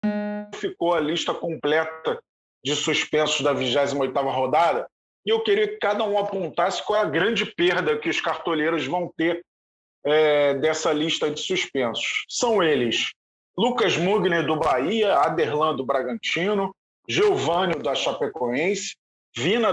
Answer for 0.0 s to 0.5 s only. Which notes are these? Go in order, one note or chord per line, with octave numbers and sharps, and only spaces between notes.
G#3